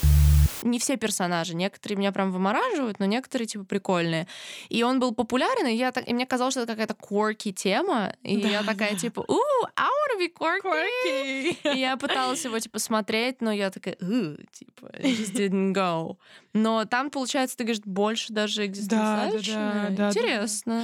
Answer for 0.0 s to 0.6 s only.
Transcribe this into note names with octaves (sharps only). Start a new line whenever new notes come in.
D2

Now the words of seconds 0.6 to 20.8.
Не все персонажи, некоторые меня прям вымораживают, но некоторые, типа, прикольные. И он был популярен, и, я, и мне казалось, что это какая-то quirky тема, и да, я такая, да. типа, ooh, I wanna be quirky. quirky. И я пыталась его, типа, смотреть, но я такая, типа, just didn't go. Но там, получается, ты говоришь, больше даже экзистенциально. Да, да, да, Интересно.